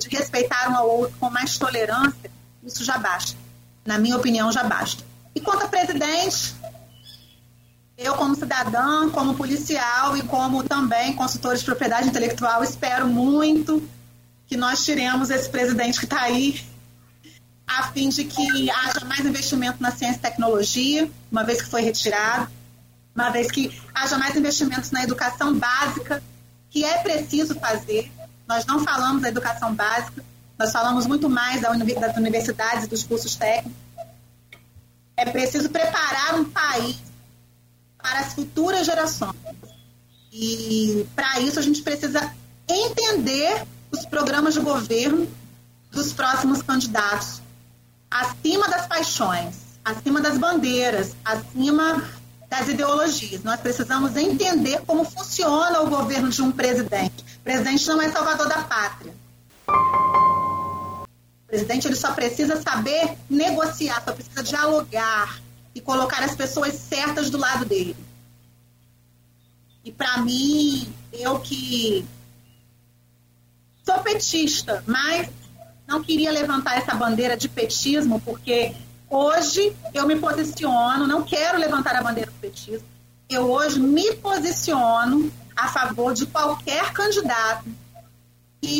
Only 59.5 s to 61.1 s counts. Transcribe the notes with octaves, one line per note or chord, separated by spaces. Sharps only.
D6
C6
C6
C6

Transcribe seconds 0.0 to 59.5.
de respeitar um ao outro com mais tolerância, isso já basta. Na minha opinião, já basta. E quanto a presidente, eu, como cidadã, como policial e como também consultor de propriedade intelectual, espero muito que nós tiremos esse presidente que está aí, a fim de que haja mais investimento na ciência e tecnologia, uma vez que foi retirado, uma vez que haja mais investimentos na educação básica, que é preciso fazer. Nós não falamos da educação básica, nós falamos muito mais das universidades e dos cursos técnicos. É preciso preparar um país para as futuras gerações. E para isso a gente precisa entender os programas de governo dos próximos candidatos, acima das paixões, acima das bandeiras, acima das ideologias. Nós precisamos entender como funciona o governo de um presidente. O presidente não é salvador da pátria.